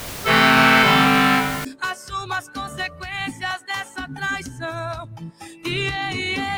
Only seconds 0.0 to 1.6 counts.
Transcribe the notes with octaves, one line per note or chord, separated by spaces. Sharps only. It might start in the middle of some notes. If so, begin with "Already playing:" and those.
C3 E3 A3 C4 A4
D3 G3 C4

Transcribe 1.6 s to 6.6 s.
Assuma as consequências dessa traição. Yeah, yeah,